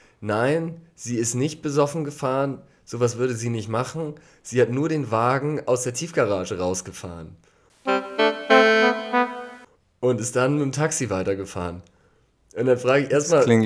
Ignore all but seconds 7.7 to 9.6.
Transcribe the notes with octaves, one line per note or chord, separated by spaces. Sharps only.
G3 C4
A3 D4
A3 C4
B3
B3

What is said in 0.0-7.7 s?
nein, sie ist nicht besoffen gefahren, sowas würde sie nicht machen. Sie hat nur den Wagen aus der Tiefgarage rausgefahren